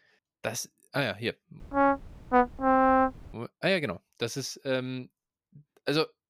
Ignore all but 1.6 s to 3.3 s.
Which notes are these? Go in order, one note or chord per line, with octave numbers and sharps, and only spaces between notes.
C#4
B3
C4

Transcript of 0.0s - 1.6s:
Das Ah ja, hier.